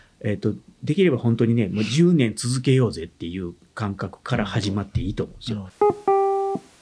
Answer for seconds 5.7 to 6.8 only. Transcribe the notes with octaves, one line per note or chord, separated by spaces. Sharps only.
G#4
G4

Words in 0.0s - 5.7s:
えっとできれば本当にねもう10年続けようぜっていう感覚から始まっていいと思うんですよ。